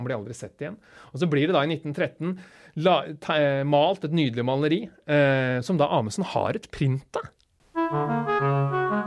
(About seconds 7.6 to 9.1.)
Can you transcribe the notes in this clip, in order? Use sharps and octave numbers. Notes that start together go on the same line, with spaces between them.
E4
D3
A#3
G#4
C#3
F#4
G#3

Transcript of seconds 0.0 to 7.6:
Han blir aldri sett igjen. Og så blir det da i 1913 la, ta, malt et nydelig maleri eh, som da Amundsen har et print av.